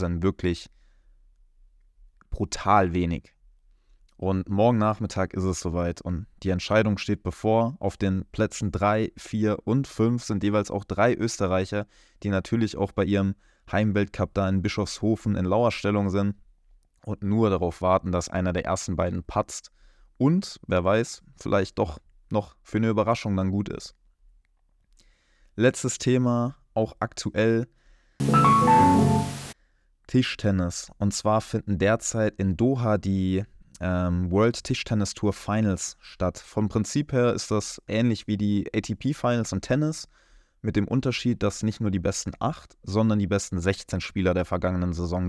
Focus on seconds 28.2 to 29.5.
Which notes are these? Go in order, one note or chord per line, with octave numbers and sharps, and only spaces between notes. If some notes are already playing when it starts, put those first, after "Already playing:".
Already playing: C#2
C#3 E3 A3
E6
A2 C#6
E3 B3
A5
F#2 A5
C#3 A3